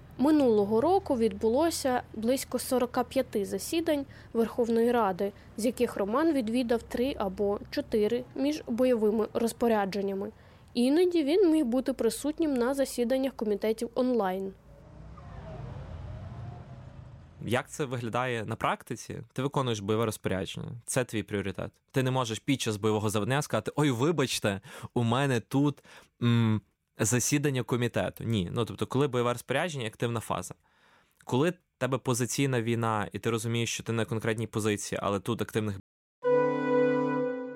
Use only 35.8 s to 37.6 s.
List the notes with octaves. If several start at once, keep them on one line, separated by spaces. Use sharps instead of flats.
D3 C4 B4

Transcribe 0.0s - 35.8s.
Минулого року відбулося близько 45 засідань Верховної Ради, з яких Роман відвідав три або чотири між бойовими розпорядженнями. Іноді він міг бути присутнім на засіданнях комітетів онлайн. Як це виглядає на практиці? Ти виконуєш бойове розпорядження. Це твій пріоритет. Ти не можеш під час бойового завдання сказати: Ой, вибачте, у мене тут м, засідання комітету. Ні. Ну тобто, коли бойове розпорядження, активна фаза. Коли тебе позиційна війна, і ти розумієш, що ти на конкретній позиції, але тут активних